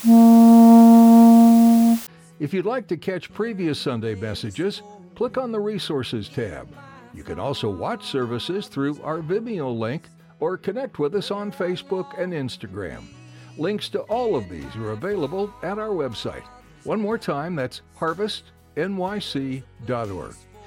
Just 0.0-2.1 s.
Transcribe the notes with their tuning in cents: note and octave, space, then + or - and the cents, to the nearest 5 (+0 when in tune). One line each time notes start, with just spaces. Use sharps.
A#3 -20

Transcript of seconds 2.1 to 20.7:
If you'd like to catch previous Sunday messages, click on the Resources tab. You can also watch services through our Vimeo link or connect with us on Facebook and Instagram. Links to all of these are available at our website. One more time, that's harvestnyc.org.